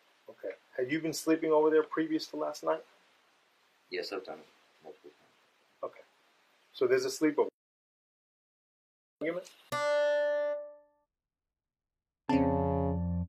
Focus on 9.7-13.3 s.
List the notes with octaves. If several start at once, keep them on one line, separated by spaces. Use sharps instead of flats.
D4
F2 C#3 C4 C#4 D5 A5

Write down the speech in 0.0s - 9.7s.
Okay. Had you been sleeping over there previous to last night? yes, I've done it multiple times. Okay. So there's a sleepover. Argument?